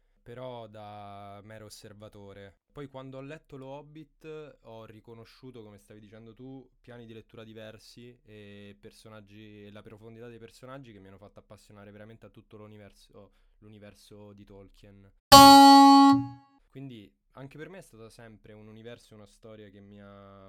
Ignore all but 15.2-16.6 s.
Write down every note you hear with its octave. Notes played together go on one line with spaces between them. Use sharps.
C#4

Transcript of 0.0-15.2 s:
però da mero osservatore. Poi quando ho letto lo Hobbit ho riconosciuto, come stavi dicendo tu, piani di lettura diversi e e la profondità dei personaggi che mi hanno fatto appassionare veramente a tutto l'universo, l'universo di Tolkien.